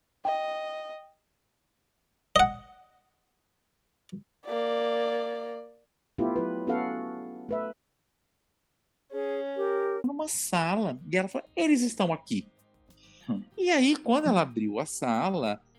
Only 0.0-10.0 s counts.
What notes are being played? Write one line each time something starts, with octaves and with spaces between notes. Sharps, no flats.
D#5 G5
D#5 F#5
A#3 D5
A3 B3 E4 F4 G4
F#3 E4 B4
B3 C#4 F#4 A4 F5 F#5
A3 B4 E5
C#4 G#4
G4 A#4